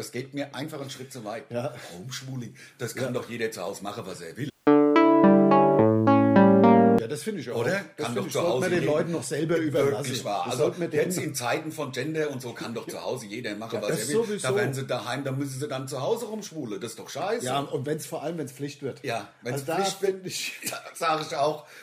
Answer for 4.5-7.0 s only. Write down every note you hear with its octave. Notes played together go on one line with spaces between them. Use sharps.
D3
E4
G3
C#4
A2
C#4
G3
A#3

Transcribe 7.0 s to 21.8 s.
Ja, das finde ich auch. Oder? Das kann doch ich, zu Hause man den Leuten noch selber überlassen. Wirklich wahr. Also jetzt in Zeiten von Gender und so kann doch zu Hause jeder machen, Ja, was er will. Da werden sie daheim, da müssen sie dann zu Hause rumschwulen. Das ist doch scheiße. Ja, und wenn es vor allem, wenn es Pflicht wird. Ja, wenn es also Pflicht wird, ich, sage ich auch,